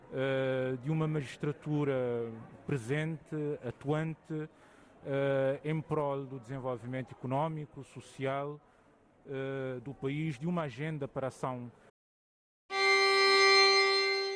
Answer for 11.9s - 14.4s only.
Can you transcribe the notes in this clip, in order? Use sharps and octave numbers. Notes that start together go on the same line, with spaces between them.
G4 C7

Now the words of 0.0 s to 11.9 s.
de uma magistratura presente, atuante, em prol do desenvolvimento económico, social do país, de uma agenda para ação